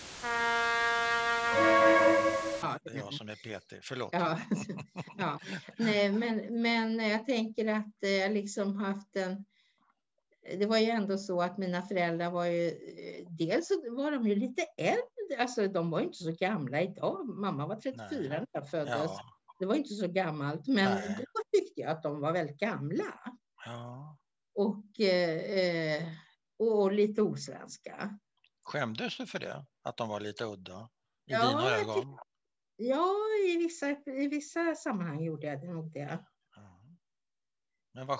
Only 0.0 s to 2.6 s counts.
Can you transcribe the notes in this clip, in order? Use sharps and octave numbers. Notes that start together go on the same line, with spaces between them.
A#3
E4 C#5